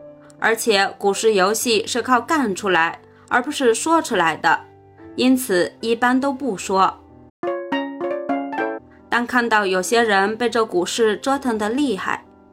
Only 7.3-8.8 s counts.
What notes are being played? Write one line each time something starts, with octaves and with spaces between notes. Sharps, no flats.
F4 C#5
C#4 A#5
F4 C#5
D5
C#4 F5
A5
E4 A4 C#5 G5